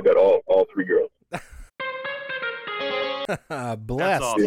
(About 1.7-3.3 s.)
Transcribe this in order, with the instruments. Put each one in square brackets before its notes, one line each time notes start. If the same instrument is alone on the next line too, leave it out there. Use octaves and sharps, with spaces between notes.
[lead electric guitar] C5
C#5
C5
A#4
G#4
[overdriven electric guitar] C#4
C4
C#4